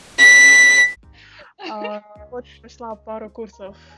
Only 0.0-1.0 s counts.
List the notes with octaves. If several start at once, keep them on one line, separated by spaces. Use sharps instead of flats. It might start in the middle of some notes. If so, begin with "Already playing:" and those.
B6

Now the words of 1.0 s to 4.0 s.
А, вот прошла пару курсов